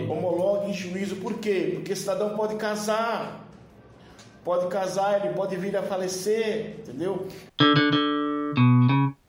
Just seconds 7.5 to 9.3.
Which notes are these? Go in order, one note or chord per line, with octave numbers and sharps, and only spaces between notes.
D3
D3
D3
B2
C#3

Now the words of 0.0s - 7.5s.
Homologue em juízo. Por quê? Porque o cidadão pode casar. Pode casar, ele pode vir a falecer, entendeu?